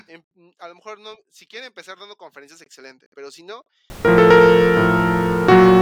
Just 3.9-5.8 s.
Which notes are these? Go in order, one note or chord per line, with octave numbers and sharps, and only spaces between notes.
A2 F3 A#4
A4
A#4
A2 F3
A#2 F#3 F#4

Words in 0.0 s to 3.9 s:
Em, a lo mejor no, si quieren empezar dando conferencias, excelente, pero si no,